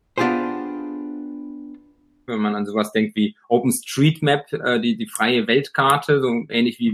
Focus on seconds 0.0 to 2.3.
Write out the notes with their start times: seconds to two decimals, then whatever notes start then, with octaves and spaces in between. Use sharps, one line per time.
0.18 B3 D4 F4 G4 G#4 C5